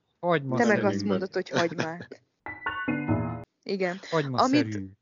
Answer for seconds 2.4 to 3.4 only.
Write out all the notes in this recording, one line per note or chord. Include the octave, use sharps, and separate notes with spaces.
B6
C#6 F#6 A6 F7
D3 B3 D4 C7 D#7
E2 A#2 E4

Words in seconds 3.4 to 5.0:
Igen. Hagymaszerű.